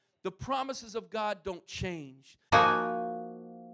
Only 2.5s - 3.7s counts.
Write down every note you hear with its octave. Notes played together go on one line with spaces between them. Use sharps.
F3 A#3 D#4 F#4 G#5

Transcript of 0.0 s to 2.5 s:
The promises of God don't change.